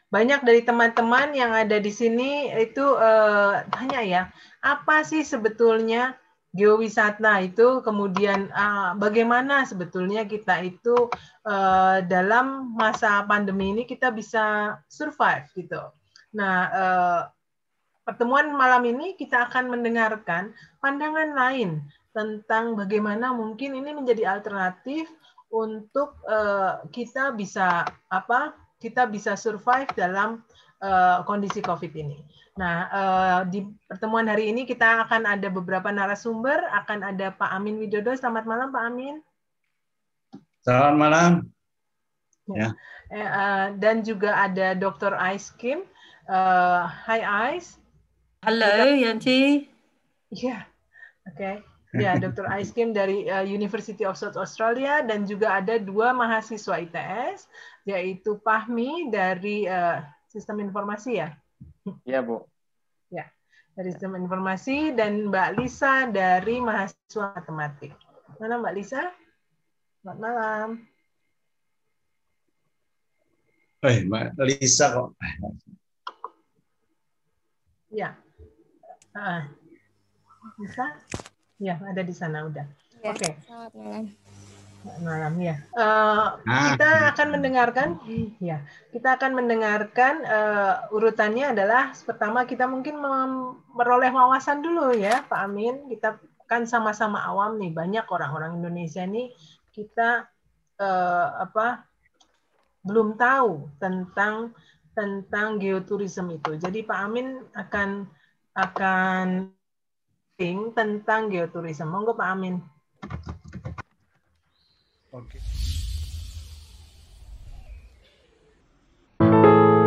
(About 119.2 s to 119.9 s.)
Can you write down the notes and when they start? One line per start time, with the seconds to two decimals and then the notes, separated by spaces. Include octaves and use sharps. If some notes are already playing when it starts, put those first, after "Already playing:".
Already playing: A2 E3
119.32 A4
119.44 G#4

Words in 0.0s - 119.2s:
banyak dari teman-teman yang ada di sini itu uh, tanya ya, apa sih sebetulnya geowisata itu kemudian uh, bagaimana sebetulnya kita itu uh, dalam masa pandemi ini kita bisa survive gitu. Nah, uh, pertemuan malam ini kita akan mendengarkan pandangan lain tentang bagaimana mungkin ini menjadi alternatif untuk uh, kita bisa apa? Kita bisa survive dalam uh, kondisi COVID ini. Nah, uh, di pertemuan hari ini kita akan ada beberapa narasumber, akan ada Pak Amin Widodo. Selamat malam, Pak Amin. Selamat malam. Ya. Uh, dan juga ada Dr. Ais Kim. Hi Ais. Halo, Yanti. Iya, oke. Okay. Ya, Dr. Ais Kim dari uh, University of South Australia dan juga ada dua mahasiswa ITS, yaitu Pahmi dari uh, Sistem Informasi ya. Iya, Bu. Ya, dari sistem informasi dan Mbak Lisa dari mahasiswa matematik. Mana Mbak Lisa? Selamat malam. Eh, Mbak Lisa kok. Ya. Uh, Lisa? Ya, ada di sana udah. Ya, Oke. Okay. Selamat malam malam ya. Uh, kita akan mendengarkan, ya, kita akan mendengarkan uh, urutannya adalah pertama kita mungkin meroleh wawasan dulu ya, Pak Amin. Kita kan sama-sama awam nih, banyak orang-orang Indonesia nih kita uh, apa belum tahu tentang tentang geoturism itu. Jadi Pak Amin akan akan tentang geoturism. Monggo Pak Amin. Oke.